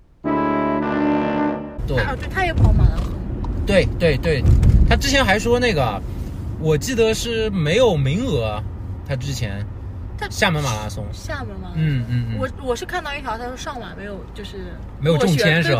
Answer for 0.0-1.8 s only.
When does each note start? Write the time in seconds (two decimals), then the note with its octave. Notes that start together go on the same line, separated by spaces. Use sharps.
0.25 D2 A2 G#3 E4
0.80 B1 D#3 D4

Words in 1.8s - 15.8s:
对对，他也跑马拉松，对对对，他之前还说那个，我记得是没有名额，他之前他厦门马拉松，厦门吗？嗯嗯嗯，我我是看到一条，他说上马没有，就是没有中签是吧？